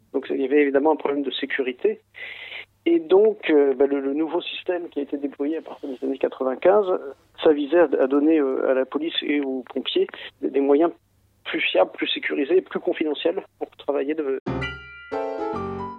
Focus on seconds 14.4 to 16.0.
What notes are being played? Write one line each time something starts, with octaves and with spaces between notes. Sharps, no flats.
C#2 C3 F3
F6 B6 D7 F7 F#7
C#4 A4 A#4 C5 E5 G5
E4 G#4 A4
F#1 G4 D6
B5